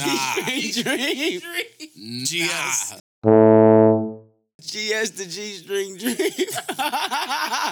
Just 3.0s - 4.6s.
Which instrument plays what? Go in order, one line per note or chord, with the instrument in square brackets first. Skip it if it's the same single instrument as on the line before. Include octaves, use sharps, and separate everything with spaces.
[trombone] A2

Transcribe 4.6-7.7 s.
GS the G string dream.